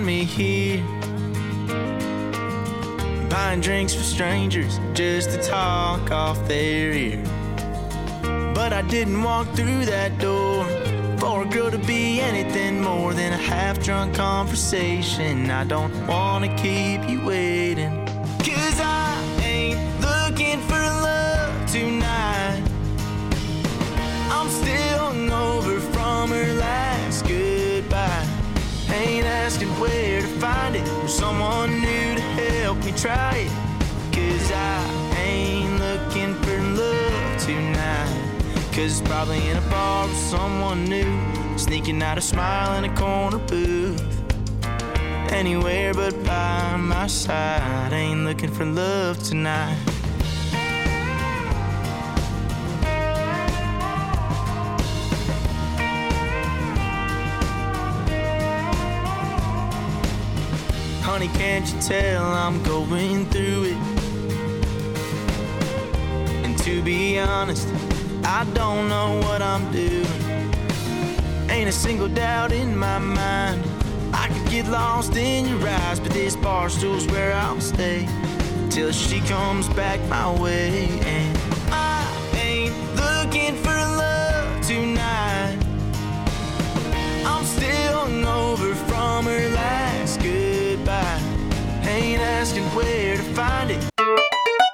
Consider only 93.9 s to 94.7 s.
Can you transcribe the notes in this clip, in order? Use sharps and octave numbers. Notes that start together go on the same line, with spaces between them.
A3
D5
B5
A#4
F#5